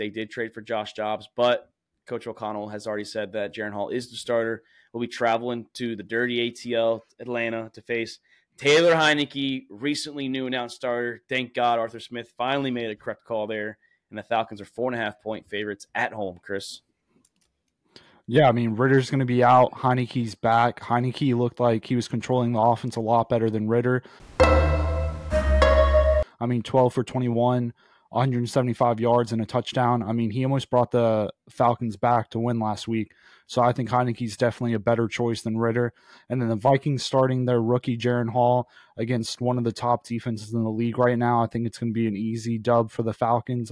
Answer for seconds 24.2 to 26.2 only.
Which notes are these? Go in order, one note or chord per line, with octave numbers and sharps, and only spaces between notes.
D#2 C5 E5
C#2 D#5
C#5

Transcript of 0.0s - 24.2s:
They did trade for Josh Dobbs, but Coach O'Connell has already said that Jaren Hall is the starter. We'll be traveling to the dirty ATL, Atlanta, to face Taylor Heinicke, recently new announced starter. Thank God Arthur Smith finally made a correct call there. And the Falcons are four and a half point favorites at home, Chris. Yeah, I mean, Ridder's going to be out. Heinicke's back. Heinicke looked like he was controlling the offense a lot better than Ritter.